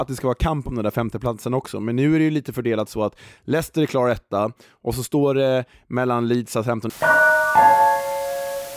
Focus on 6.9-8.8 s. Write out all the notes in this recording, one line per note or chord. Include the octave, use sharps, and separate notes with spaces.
D#5 A#5 D6 F#6
C#5 F5 A5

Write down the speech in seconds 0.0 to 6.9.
att det ska vara kamp om den där femteplatsen också, men nu är det ju lite fördelat så att Leicester är klar etta, och så står det mellan Leeds, Southampton